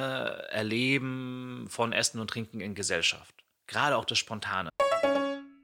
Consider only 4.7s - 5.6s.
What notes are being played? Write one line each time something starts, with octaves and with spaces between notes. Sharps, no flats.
C#5
E5
C#4
C#4